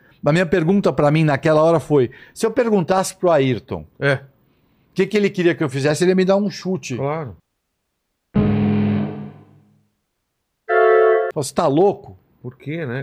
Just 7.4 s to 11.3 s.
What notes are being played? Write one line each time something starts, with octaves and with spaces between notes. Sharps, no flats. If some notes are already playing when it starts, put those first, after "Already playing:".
G#2 D3 G#3
F#4 A4 C5 C#5 E5 F5